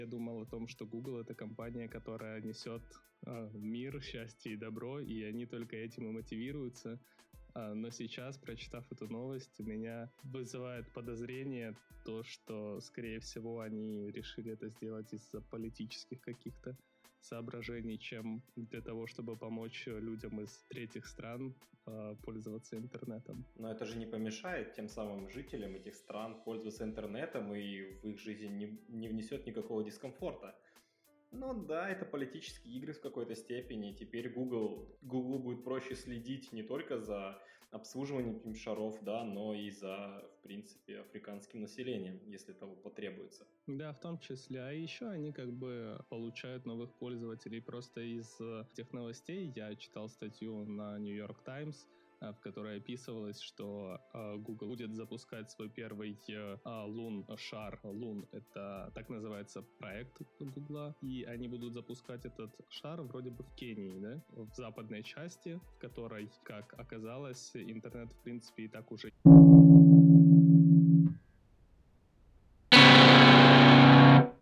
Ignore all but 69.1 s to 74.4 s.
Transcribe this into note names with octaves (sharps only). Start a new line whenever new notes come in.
D3 E3 C#4
C#3 B3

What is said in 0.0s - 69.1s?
я думал о том, что Google— это компания, которая несет э, мир, счастье и добро, и они только этим и мотивируются. А, но сейчас, прочитав эту новость, у меня вызывает подозрение то, что, скорее всего, они решили это сделать из-за политических каких-то соображений, чем для того, чтобы помочь людям из третьих стран э, пользоваться интернетом. Но это же не помешает тем самым жителям этих стран пользоваться интернетом и в их жизнь не, не внесет никакого дискомфорта. Ну да, это политические игры в какой-то степени. Теперь Google, Google будет проще следить не только за обслуживанием шаров, да, но и за, в принципе, африканским населением, если того потребуется. Да, в том числе. А еще они как бы получают новых пользователей просто из тех новостей. Я читал статью на New York Times, Э, в которой описывалось, что э, Google будет запускать свой первый лун э, шар. Лун— это так называется проект Google, и они будут запускать этот шар вроде бы в Кении, да, в западной части, в которой, как оказалось, интернет в принципе и так уже